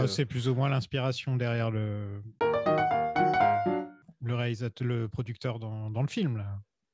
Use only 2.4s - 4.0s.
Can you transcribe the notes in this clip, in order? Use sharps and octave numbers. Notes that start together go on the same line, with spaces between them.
D#2 A#4
D5
D#3 F#3 D#5
F#5
D#2 F5
D#3 F#3 F#5
F#5
G#2 F5
F#3 D4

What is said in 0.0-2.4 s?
Ah, euh. c'est plus ou moins l'inspiration derrière le,